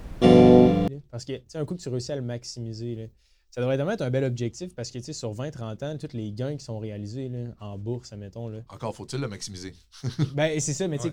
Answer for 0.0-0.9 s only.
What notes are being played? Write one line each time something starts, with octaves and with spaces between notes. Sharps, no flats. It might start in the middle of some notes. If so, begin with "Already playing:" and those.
G2 B2 D3 F3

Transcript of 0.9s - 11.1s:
Là. Parce que, tu sais, un coup que tu réussis à le maximiser, là, ça devrait vraiment être un bel objectif parce que, tu sais, sur 20-30 ans, tous les gains qui sont réalisés là, en bourse, admettons, là. Encore faut-il le maximiser. Ben, c'est ça, mais tu sais, Ouais.